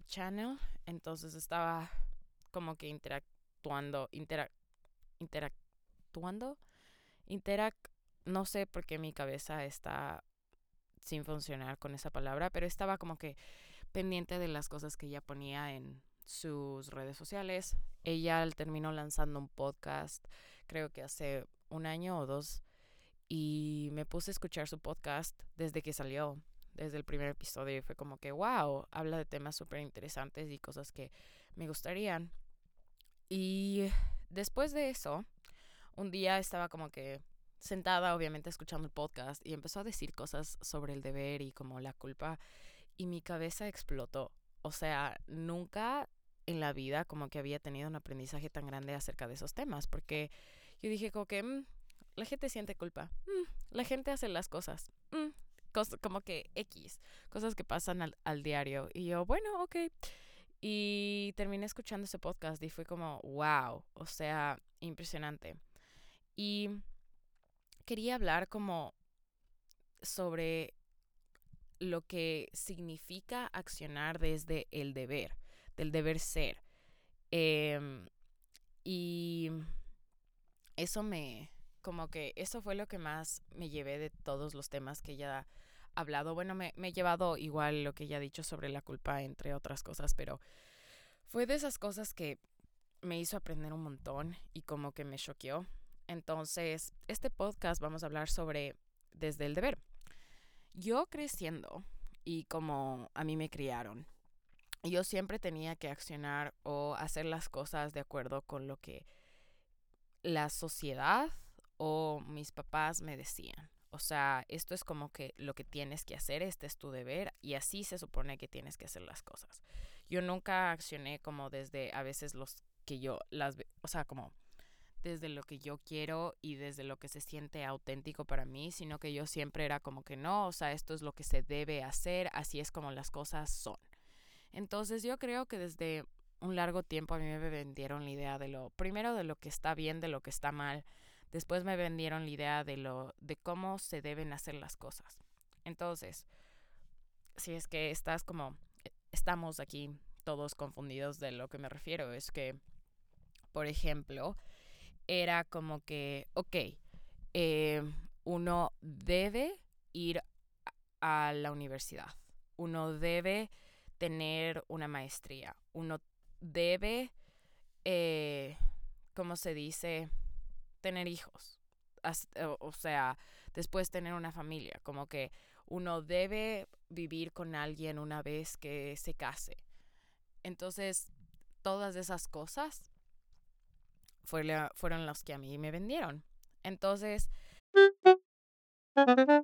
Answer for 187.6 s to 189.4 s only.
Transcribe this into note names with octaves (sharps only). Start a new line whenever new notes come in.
G4
F#4
C#4
B3
C4
D4